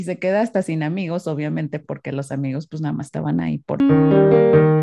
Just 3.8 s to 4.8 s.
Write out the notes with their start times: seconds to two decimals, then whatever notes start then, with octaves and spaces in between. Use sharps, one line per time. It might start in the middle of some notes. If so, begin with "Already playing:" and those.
Already playing: C#4
3.89 D#3
4.11 G3
4.31 A#3
4.53 D#3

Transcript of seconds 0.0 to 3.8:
se queda hasta sin amigos, obviamente porque los amigos pues nada más estaban ahí por